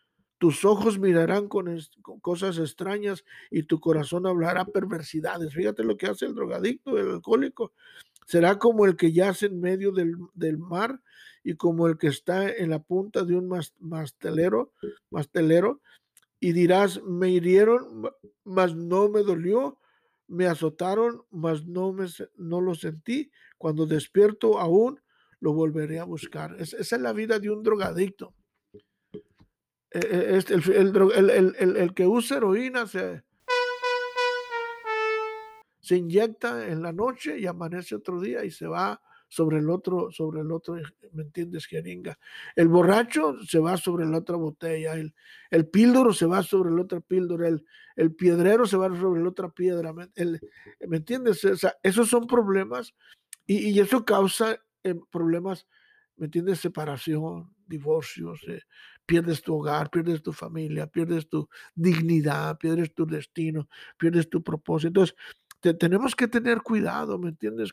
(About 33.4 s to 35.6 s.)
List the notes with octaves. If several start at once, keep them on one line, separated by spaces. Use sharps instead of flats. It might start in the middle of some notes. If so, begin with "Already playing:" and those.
B4
B4
B4
A#4
A4